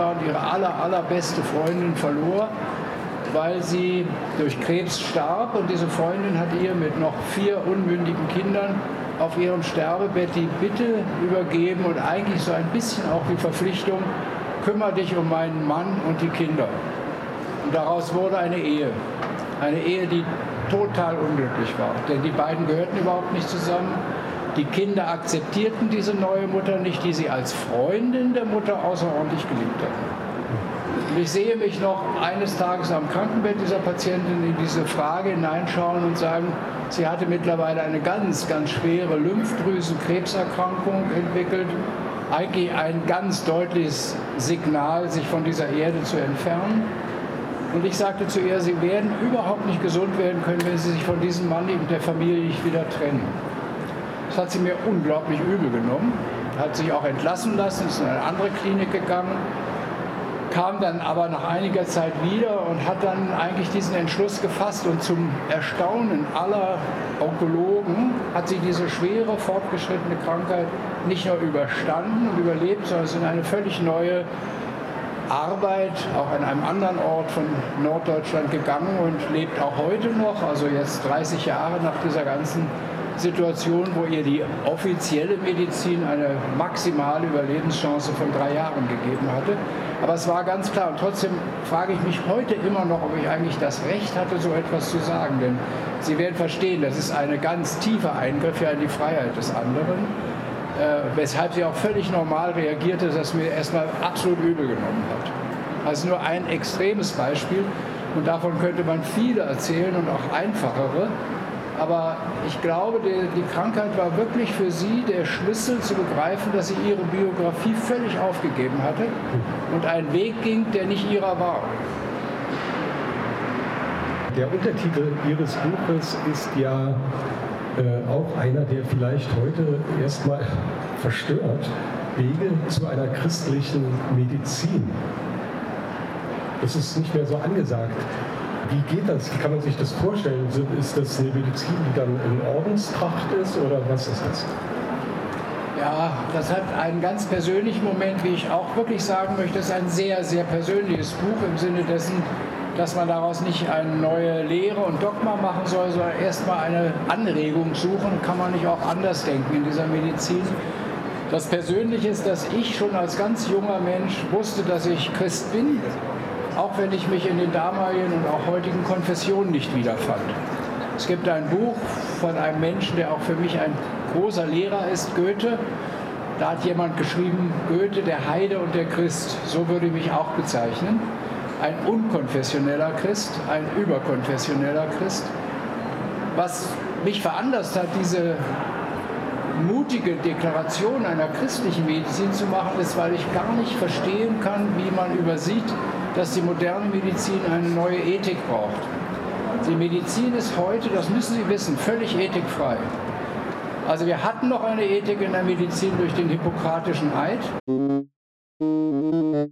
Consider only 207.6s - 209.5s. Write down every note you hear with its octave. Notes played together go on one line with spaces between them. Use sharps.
C3
C#3
C#3
D#3
C#3
D#3
E3
D#3
D3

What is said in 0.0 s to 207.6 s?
war und ihre aller, allerbeste Freundin verlor, weil sie durch Krebs starb. Und diese Freundin hat ihr mit noch vier unmündigen Kindern auf ihrem Sterbebett die Bitte übergeben und eigentlich so ein bisschen auch die Verpflichtung, kümmere dich um meinen Mann und die Kinder. Und daraus wurde eine Ehe. Eine Ehe, die total unglücklich war. Denn die beiden gehörten überhaupt nicht zusammen. Die Kinder akzeptierten diese neue Mutter nicht, die sie als Freundin der Mutter außerordentlich geliebt hatten. Und ich sehe mich noch eines Tages am Krankenbett dieser Patientin in diese Frage hineinschauen und sagen, sie hatte mittlerweile eine ganz, ganz schwere Lymphdrüsenkrebserkrankung entwickelt. Eigentlich ein ganz deutliches Signal, sich von dieser Erde zu entfernen. Und ich sagte zu ihr, Sie werden überhaupt nicht gesund werden können, wenn Sie sich von diesem Mann und der Familie nicht wieder trennen. Das hat sie mir unglaublich übel genommen, hat sich auch entlassen lassen, ist in eine andere Klinik gegangen, kam dann aber nach einiger Zeit wieder und hat dann eigentlich diesen Entschluss gefasst und zum Erstaunen aller Onkologen hat sie diese schwere, fortgeschrittene Krankheit nicht nur überstanden und überlebt, sondern ist in eine völlig neue Arbeit auch an einem anderen Ort von Norddeutschland gegangen und lebt auch heute noch, also jetzt 30 Jahre nach dieser ganzen Situation, wo ihr die offizielle Medizin eine maximale Überlebenschance von drei Jahren gegeben hatte. Aber es war ganz klar und trotzdem frage ich mich heute immer noch, ob ich eigentlich das Recht hatte, so etwas zu sagen. Denn Sie werden verstehen, das ist ein ganz tiefer Eingriff ja in die Freiheit des anderen äh, weshalb sie auch völlig normal reagierte, dass mir erstmal absolut übel genommen hat. Also nur ein extremes Beispiel und davon könnte man viele erzählen und auch einfachere. Aber ich glaube, die, die, Krankheit war wirklich für sie der Schlüssel zu begreifen, dass sie ihre Biografie völlig aufgegeben hatte und einen Weg ging, der nicht ihrer war. Der Untertitel Ihres Buches ist ja äh, auch einer, der vielleicht heute erstmal verstört, Wege zu einer christlichen Medizin. Das ist nicht mehr so angesagt. Wie geht das? Wie kann man sich das vorstellen? Ist das eine Medizin, die dann in Ordenstracht ist oder was ist das? Ja, das hat einen ganz persönlichen Moment, wie ich auch wirklich sagen möchte. Das ist ein sehr, sehr persönliches Buch im Sinne dessen, dass man daraus nicht eine neue Lehre und Dogma machen soll, sondern erstmal eine Anregung suchen. Kann man nicht auch anders denken in dieser Medizin? Das Persönliche ist, dass ich schon als ganz junger Mensch wusste, dass ich Christ bin, auch wenn ich mich in den damaligen und auch heutigen Konfessionen nicht wiederfand. Es gibt ein Buch von einem Menschen, der auch für mich ein großer Lehrer ist, Goethe. Da hat jemand geschrieben, Goethe, der Heide und der Christ. So würde ich mich auch bezeichnen ein unkonfessioneller Christ, ein überkonfessioneller Christ. Was mich veranlasst hat, diese mutige Deklaration einer christlichen Medizin zu machen, ist, weil ich gar nicht verstehen kann, wie man übersieht, dass die moderne Medizin eine neue Ethik braucht. Die Medizin ist heute, das müssen Sie wissen, völlig ethikfrei. Also wir hatten noch eine Ethik in der Medizin durch den Hippokratischen Eid,